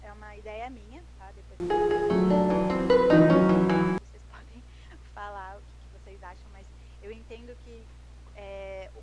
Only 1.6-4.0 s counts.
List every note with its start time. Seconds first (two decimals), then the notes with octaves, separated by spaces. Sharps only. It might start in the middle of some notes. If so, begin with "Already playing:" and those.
Already playing: F3
1.70 G#4
1.91 G#4
2.10 F#3 A3
2.30 D4
2.50 E3
2.70 C4
2.90 B4
3.10 E3 D#4
3.20 F3
3.30 F#3 C#4
3.49 E3
3.70 E3